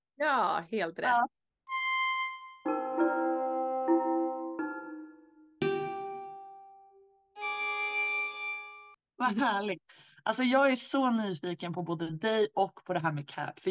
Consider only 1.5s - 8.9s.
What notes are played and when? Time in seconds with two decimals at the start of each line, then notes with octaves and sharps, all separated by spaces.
1.70 C6
2.66 C4 D#4 A#4
2.98 E4 B4 D5
3.88 E4
4.59 D#4 B4
5.62 G4
7.38 G#4 D6